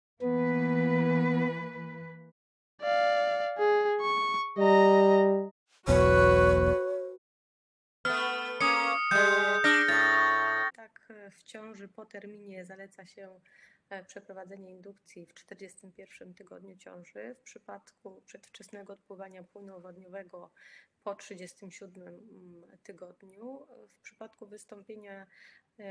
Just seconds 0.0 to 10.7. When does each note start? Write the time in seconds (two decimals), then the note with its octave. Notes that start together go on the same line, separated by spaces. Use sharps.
0.22 E3 A#3 B3 B4
2.82 D5 F5
3.58 G#4
4.01 C#6
4.59 G3 D#5 A#5
5.88 E1 B1 E2 F#4 B4 C#5
8.05 A3 B3 F6
8.61 A#3 C#4 D#6 C#7
9.11 G3 G#3 G6
9.64 D4 F6 A#6
9.88 A2 A6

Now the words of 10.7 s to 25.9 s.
Tak w ciąży po terminie zaleca się przeprowadzenie indukcji w 41 tygodniu ciąży. W przypadku przedwczesnego odpływania płynu wodniowego po 37 mm, tygodniu. W przypadku wystąpienia